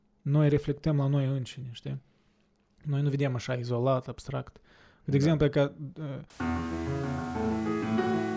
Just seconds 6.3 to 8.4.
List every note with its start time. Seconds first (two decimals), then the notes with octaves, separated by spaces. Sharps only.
6.40 E2
6.56 E2
6.71 E3
6.86 C#3
7.03 E2
7.18 E2
7.35 A2 A4
7.50 E3
7.66 E3 G#4
7.82 A2
7.97 A2 F#4
8.13 E3